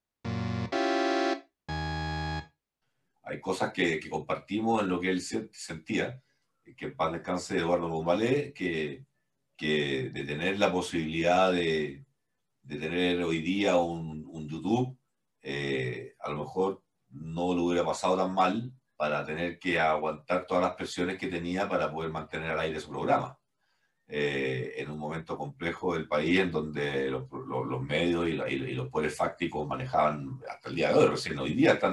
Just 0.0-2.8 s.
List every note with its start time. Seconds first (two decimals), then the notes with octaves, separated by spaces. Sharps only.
0.25 F#2 A#2
0.72 C#4 E4 F4 G4
1.69 D#2 G#5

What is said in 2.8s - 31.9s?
hay cosas que, que compartimos en lo que él sentía, que en paz descanse Eduardo Bombalé, que, que de tener la posibilidad de, de tener hoy día un, un YouTube, eh, a lo mejor no lo hubiera pasado tan mal para tener que aguantar todas las presiones que tenía para poder mantener al aire su programa. Eh, en un momento complejo del país en donde los, medios y, los poderes fácticos manejaban hasta el día de hoy, recién hoy día están